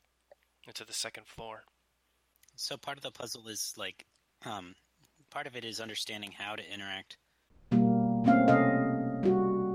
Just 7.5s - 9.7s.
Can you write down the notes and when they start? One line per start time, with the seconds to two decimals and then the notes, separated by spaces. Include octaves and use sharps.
7.71 B2 G3 A#3
8.24 A3 A#3 C4 C#4 F5
8.48 C3 C#4 A4 D#5 F5
9.23 G3 F#4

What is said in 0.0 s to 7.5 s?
into the second floor. So part of the puzzle is like, um, part of it is understanding how to interact